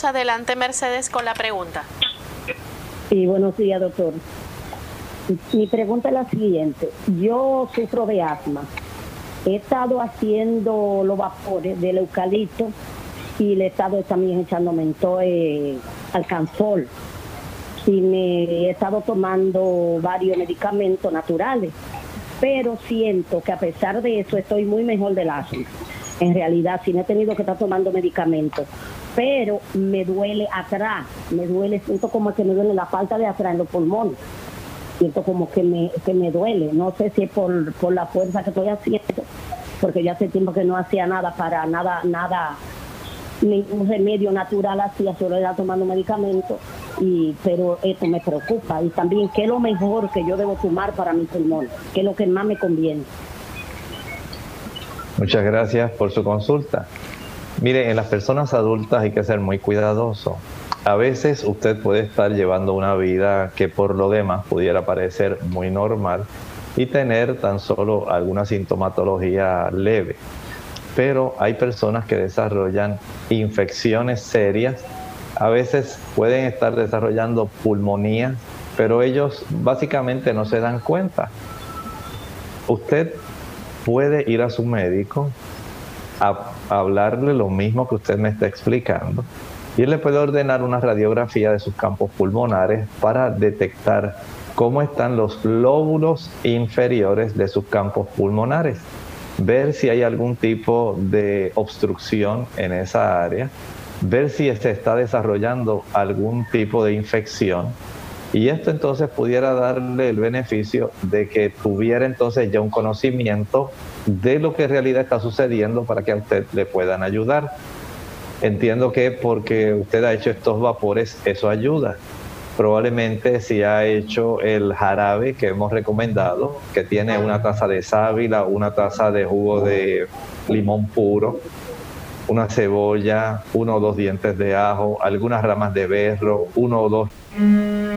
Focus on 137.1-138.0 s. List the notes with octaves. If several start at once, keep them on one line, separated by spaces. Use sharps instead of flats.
G#3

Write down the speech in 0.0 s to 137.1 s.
Adelante Mercedes con la pregunta. Sí, buenos días doctor. Mi pregunta es la siguiente. Yo sufro de asma. He estado haciendo los vapores del eucalipto y le he estado también echando mentol, eh, alcanzol. Y me he estado tomando varios medicamentos naturales pero siento que a pesar de eso estoy muy mejor del asma. En realidad, sí no he tenido que estar tomando medicamentos, pero me duele atrás, me duele, siento como que me duele la falta de atrás en los pulmones. Siento como que me, que me duele, no sé si es por, por la fuerza que estoy haciendo, porque ya hace tiempo que no hacía nada para nada, nada ningún remedio natural hacía, solo era tomando medicamentos, y, pero esto me preocupa. Y también, ¿qué es lo mejor que yo debo tomar para mi pulmón? ¿Qué es lo que más me conviene? Muchas gracias por su consulta. Mire, en las personas adultas hay que ser muy cuidadoso. A veces usted puede estar llevando una vida que por lo demás pudiera parecer muy normal y tener tan solo alguna sintomatología leve pero hay personas que desarrollan infecciones serias, a veces pueden estar desarrollando pulmonía, pero ellos básicamente no se dan cuenta. Usted puede ir a su médico a, hablarle lo mismo que usted me está explicando y él le puede ordenar una radiografía de sus campos pulmonares para detectar cómo están los lóbulos inferiores de sus campos pulmonares ver si hay algún tipo de obstrucción en esa área, ver si se está desarrollando algún tipo de infección. Y esto entonces pudiera darle el beneficio de que tuviera entonces ya un conocimiento de lo que en realidad está sucediendo para que a usted le puedan ayudar. Entiendo que porque usted ha hecho estos vapores, eso ayuda probablemente si ha hecho el jarabe que hemos recomendado, que tiene una taza de sábila, una taza de jugo de limón puro, una cebolla, uno o dos dientes de ajo, algunas ramas de berro, uno o dos